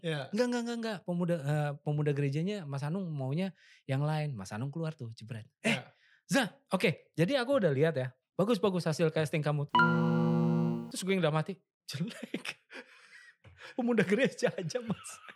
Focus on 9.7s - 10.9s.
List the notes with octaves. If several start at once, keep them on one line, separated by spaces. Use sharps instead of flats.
A#2 E3 B5 F6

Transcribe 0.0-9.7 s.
Ya. Enggak, enggak, enggak, enggak. Pemuda eh, pemuda gerejanya Mas Anung maunya yang lain. Mas Anung keluar tuh, jebret. Eh, Ya. Zah, oke. Jadi aku udah lihat ya. Bagus-bagus hasil casting kamu.